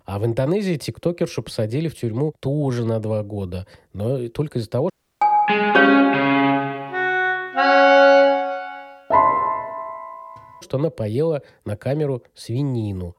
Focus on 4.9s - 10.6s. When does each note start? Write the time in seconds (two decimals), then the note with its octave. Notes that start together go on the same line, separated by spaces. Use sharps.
5.21 G#5
5.50 G#3
5.75 C#4 G4 C#5 F5
6.14 C#3
6.90 F#4
7.56 C#4 F#5
9.10 E5 A5 B5 C6